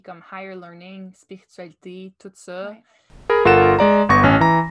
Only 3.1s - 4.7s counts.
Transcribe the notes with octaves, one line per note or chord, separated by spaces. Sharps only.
G#4 A#4 B5
G1 F4 A4 A#4 F#5 E7
G#3 D5 A#5
G1 B3 C#6 A#6
A1 C#4
E3 A#5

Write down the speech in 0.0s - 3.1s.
est comme higher learning, spiritualité, tout ça,